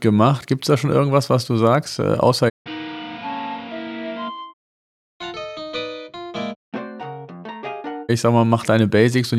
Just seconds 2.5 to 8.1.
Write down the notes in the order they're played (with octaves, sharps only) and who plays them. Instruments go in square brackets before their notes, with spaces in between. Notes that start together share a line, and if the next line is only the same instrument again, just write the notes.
[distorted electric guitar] A#3 B4 [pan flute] D#4
[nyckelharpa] C#4 [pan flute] A5
[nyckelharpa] E4 [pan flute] E5
[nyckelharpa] C6
[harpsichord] F4 F#5 A5 A#5
A4 D#5
D#4
D#4 B4 D5 B5 D6 D#6
F4
G#3 A#3 E4 D5
[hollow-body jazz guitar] A3 C4 F#4 B4 C5 D5
C#3 A#4 F#5 A#5
F2
A3 A#5
G4 G#4 D#5 F5 F#5 G#5
D4 A#4 F#5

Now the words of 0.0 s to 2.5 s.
gemacht. Gibt es da schon irgendwas, was du sagst, äh, außer